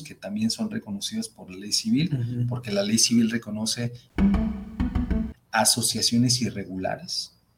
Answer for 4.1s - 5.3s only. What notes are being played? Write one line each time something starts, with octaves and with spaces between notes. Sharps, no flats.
G3
A3
B3
B3
A3